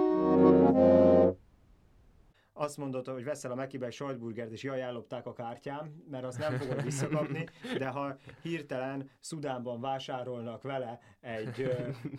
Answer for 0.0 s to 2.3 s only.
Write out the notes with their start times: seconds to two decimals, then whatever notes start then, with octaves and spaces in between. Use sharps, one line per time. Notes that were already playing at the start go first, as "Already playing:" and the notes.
Already playing: D#4 F#4
0.11 F2 D#3 F#3
0.41 D#4 F#4
0.60 A#3 C#4
0.70 F#2 F3 G#3 C4